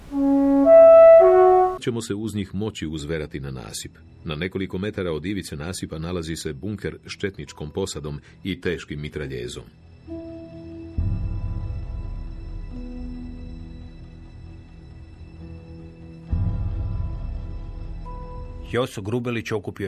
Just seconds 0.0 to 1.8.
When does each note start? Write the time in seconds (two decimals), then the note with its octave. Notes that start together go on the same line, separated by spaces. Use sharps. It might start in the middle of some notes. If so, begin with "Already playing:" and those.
0.13 C#4
0.66 E5
1.21 F#4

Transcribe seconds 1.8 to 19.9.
ćemo se uz njih moći uzverati na nasip. Na nekoliko metara od ivice nasipa nalazi se bunker s četničkom posadom i teškim mitraljezom. Joso Grubelić okupio